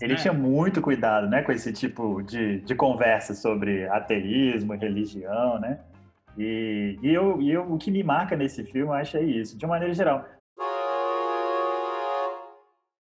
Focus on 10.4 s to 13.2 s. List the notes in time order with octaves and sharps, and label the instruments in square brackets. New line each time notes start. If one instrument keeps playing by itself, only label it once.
[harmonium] F4 F#4 G#4 A#4 C#5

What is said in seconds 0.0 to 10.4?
Ele né? tinha muito cuidado, né, com esse tipo de, de conversa sobre ateísmo, religião, né? E, e, eu, e eu, o que me marca nesse filme, eu acho é isso, de uma maneira geral.